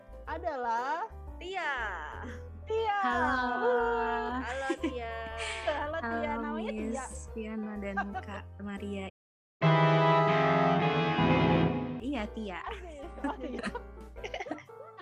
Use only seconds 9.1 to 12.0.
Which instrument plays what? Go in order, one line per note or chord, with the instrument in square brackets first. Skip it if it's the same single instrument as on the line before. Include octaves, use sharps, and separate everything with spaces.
[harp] D#3 C5 [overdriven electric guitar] E4 B4 [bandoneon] G4 G#4 E5
[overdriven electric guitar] F2 F3
[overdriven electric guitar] E2 G#4 [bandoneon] D3
[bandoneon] D2 G#2 C3 [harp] B3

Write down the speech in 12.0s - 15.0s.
Iya Tia. Oh, iya.